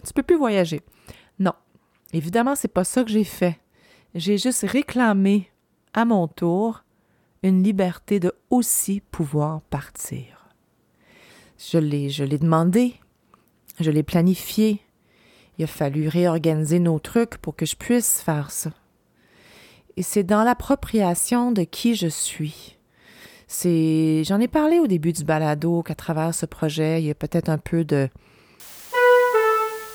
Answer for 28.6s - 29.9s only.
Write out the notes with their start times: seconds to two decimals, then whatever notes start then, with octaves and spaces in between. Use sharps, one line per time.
28.94 B4
29.34 A4